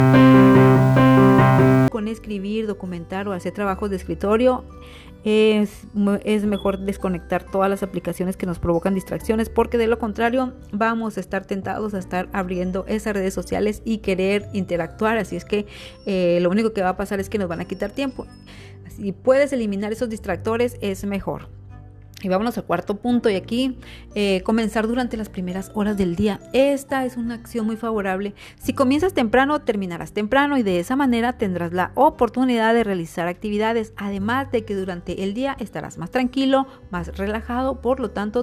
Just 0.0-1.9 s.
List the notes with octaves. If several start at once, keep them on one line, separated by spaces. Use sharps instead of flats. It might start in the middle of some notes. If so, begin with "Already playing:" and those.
Already playing: C3
C4
G3
C3
C3
C4
G3
C3
C3